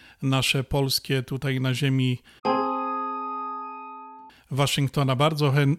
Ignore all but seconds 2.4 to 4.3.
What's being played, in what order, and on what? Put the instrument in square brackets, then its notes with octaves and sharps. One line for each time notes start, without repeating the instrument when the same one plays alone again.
[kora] C4 [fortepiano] G#4 [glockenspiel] A5 [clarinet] D#6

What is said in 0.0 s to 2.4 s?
nasze polskie tutaj na ziemi